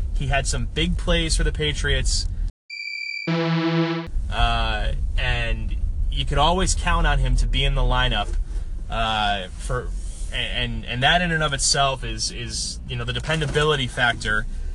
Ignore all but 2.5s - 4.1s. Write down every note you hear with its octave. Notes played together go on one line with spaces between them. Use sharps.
D7
E3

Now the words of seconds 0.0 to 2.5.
He had some big plays for the Patriots,